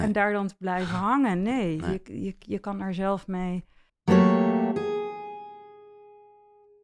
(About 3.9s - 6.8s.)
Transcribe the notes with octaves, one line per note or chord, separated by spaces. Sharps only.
F#3 A3 A#3 G4 C#5
G#4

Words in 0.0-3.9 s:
en daar dan te blijven hangen. Nee, Nee. Je, je, je kan daar zelf mee